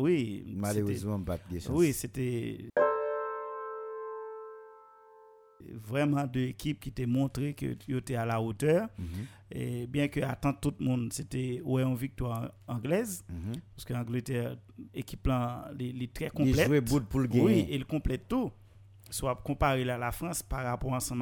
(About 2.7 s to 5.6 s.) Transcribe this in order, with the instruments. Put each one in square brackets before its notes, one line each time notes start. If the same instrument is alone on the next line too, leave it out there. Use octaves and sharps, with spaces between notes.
[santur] A4 C5 A#5 [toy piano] D5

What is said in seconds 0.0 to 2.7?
Oui, malheureusement pas de chance. Oui, c'était